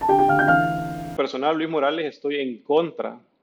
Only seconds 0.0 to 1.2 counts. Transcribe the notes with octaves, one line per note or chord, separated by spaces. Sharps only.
A5
D3 G4 G5
G4 G5
D2 F5 F6
G5 G6
E3 F5 F6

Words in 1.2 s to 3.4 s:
personal, Luis Morales, estoy en contra,